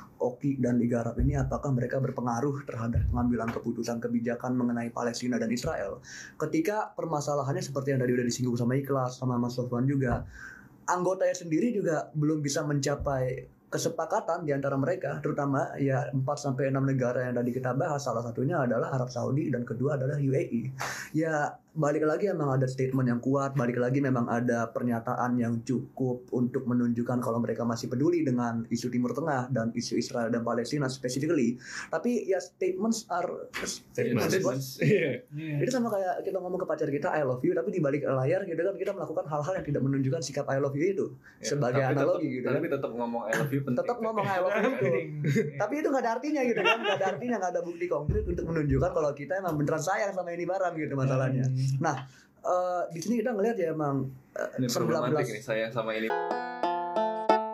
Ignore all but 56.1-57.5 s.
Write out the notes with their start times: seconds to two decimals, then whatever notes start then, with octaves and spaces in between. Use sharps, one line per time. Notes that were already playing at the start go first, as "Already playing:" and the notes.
Already playing: F3 G#4 B4
56.31 B3
56.63 F3
56.96 A3
57.29 A3 F#4 A4